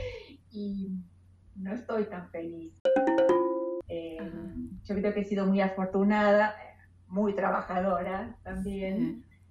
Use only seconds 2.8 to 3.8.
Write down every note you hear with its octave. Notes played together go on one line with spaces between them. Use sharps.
C5
C#4
E4
C5
F4